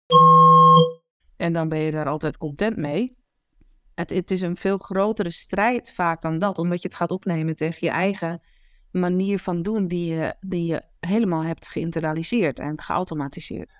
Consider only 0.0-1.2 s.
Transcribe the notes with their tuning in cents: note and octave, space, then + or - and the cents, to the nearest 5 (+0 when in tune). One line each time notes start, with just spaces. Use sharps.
E3 +0 C6 +45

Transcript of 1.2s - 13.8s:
En dan ben je daar altijd content mee. Het, het, is een veel grotere strijd vaak dan dat, omdat je het gaat opnemen tegen je eigen manier van doen die je, die je helemaal hebt geïnternaliseerd en geautomatiseerd.